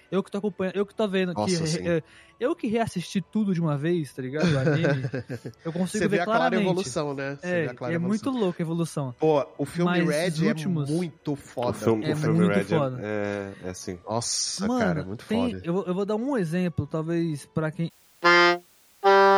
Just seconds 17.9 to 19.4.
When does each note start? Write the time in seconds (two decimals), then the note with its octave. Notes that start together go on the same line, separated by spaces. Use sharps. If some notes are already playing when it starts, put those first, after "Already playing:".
18.25 F3 F4
19.05 G3 G4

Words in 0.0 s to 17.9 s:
Eu que tô acompanhando, eu que tô vendo Nossa, que. sim. é, eu que reassisti tudo de uma vez, tá ligado? O anime, eu consigo Você vê ver a clara claramente. evolução, né? Você É, vê a clara é evolução. muito louco a evolução. Pô, o filme Mas Red os últimos- é muito O foda. filme, É o filme muito Red é- foda. é, é assim. Nossa, Mano, cara, é muito tem- foda. Eu, vou- eu vou dar um exemplo, talvez pra quem.